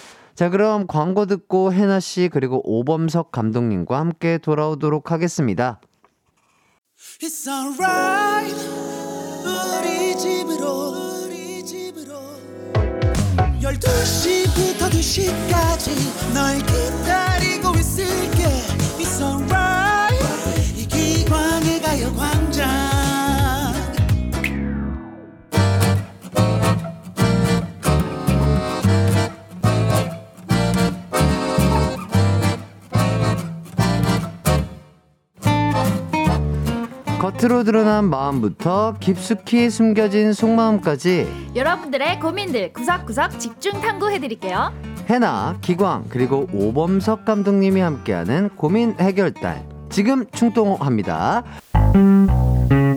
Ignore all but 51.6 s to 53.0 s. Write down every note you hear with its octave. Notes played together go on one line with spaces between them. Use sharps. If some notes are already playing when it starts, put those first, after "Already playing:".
G#1
G3
B1
C#3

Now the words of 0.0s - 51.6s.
자, 그럼 광고 듣고 혜나 씨 그리고 오범석 감독님과 함께 돌아오도록 하겠습니다. 우리 집으로. 우리 집으로 12시부터 2시까지 널 기다리고 있을 겉으로 드러난 마음부터 깊숙이 숨겨진 속마음까지 여러분들의 고민들 구석구석 집중 탐구해드릴게요. 해나, 기광, 그리고 오범석 감독님이 함께하는 고민 해결단. 지금 출동합니다.